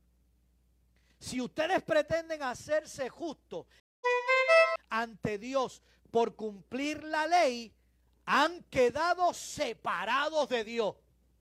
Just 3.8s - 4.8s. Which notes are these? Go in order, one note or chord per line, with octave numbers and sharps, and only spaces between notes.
B4
C5
E5